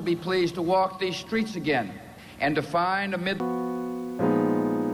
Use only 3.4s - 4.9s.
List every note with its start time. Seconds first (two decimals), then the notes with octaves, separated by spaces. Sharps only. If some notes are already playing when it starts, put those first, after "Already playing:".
Already playing: F3 B3 F#4
4.19 A#2 F3 G#3 B3 D#4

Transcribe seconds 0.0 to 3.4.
be pleased to walk these streets again and to find amid